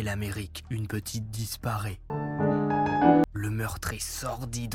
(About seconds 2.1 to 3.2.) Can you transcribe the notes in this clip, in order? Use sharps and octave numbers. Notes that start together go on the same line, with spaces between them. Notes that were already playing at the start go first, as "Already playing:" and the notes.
Already playing: D3 A3 D4 A5
D3 G#3 D4
G#5
G#5
E3 B3 D4 F#5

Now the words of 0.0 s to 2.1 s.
l'Amérique. Une petite disparaît.